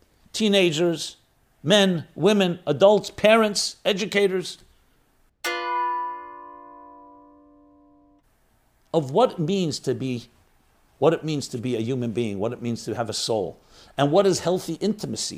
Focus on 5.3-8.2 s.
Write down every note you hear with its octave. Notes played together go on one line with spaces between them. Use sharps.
D4 F4 B4 B5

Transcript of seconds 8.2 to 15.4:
of what it means to be what it means to be a human being, what it means to have a soul, and what is healthy intimacy.